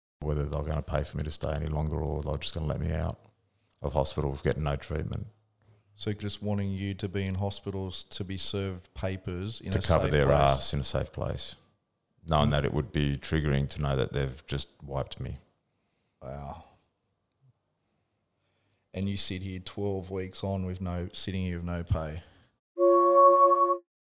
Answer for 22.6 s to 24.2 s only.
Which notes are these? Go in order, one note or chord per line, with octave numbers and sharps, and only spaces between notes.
F4 C#5 C#6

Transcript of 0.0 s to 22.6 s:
whether they were going to pay for me to stay any longer or they were just going to let me out of hospital with getting no treatment So just wanting you to be in hospitals to be served papers in to cover their place. ass in a safe place, knowing that it would be triggering to know that they've just wiped me. Wow. And you sit here twelve weeks on with no sitting here with no pay.